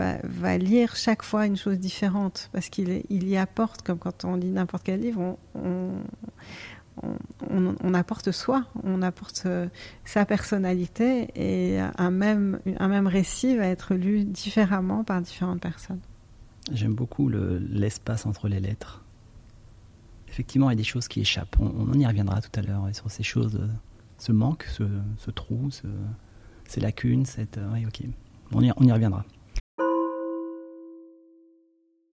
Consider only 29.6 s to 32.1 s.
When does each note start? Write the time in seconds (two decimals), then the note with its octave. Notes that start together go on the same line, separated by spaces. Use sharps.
29.78 E4 A4 C5 B5 C6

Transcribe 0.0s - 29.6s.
va, lire chaque fois une chose différente parce qu'il il y apporte, comme quand on lit n'importe quel livre, on, on, apporte soi, on apporte euh, sa personnalité et un même, un même récit va être lu différemment par différentes personnes. J'aime beaucoup l'espace entre les lettres. Effectivement, il y a des choses qui échappent. On, y reviendra tout à l'heure sur ces choses, euh, ce manque, ce, trou, ces lacunes. Cette, euh, oui, ok. On y, on y reviendra.